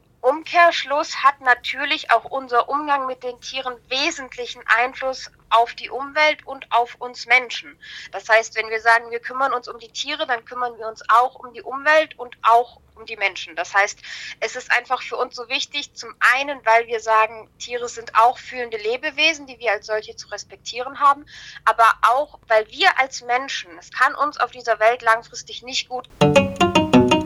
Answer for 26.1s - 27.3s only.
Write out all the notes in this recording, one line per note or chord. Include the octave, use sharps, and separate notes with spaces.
D3
C#4
F4
D#4
B2
D#4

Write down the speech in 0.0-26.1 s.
Umkehrschluss hat natürlich auch unser Umgang mit den Tieren wesentlichen Einfluss auf die Umwelt und auf uns Menschen. Das heißt, wenn wir sagen, wir kümmern uns um die Tiere, dann kümmern wir uns auch um die Umwelt und auch um die Menschen. Das heißt, es ist einfach für uns so wichtig, zum einen, weil wir sagen, Tiere sind auch fühlende Lebewesen, die wir als solche zu respektieren haben, aber auch, weil wir als Menschen, es kann uns auf dieser Welt langfristig nicht gut